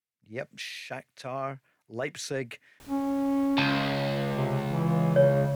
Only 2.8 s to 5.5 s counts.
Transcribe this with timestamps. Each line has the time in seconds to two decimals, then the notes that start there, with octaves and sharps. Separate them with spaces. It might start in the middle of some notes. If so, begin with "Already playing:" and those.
2.89 C#4
3.58 C#2 A5
4.29 C3
4.66 E3
5.16 C#3 C#5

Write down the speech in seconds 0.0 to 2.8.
Yep, Shakhtar, Leipzig